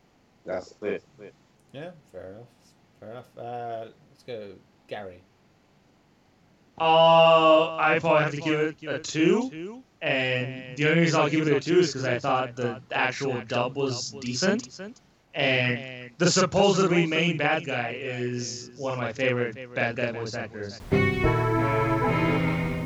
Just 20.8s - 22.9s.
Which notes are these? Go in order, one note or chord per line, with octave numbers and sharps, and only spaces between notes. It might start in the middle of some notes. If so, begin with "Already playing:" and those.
G#1 G2 C3 F#4
A#2 D#3 E4 A4
C#3
E2 C3 D#4 B4 G#5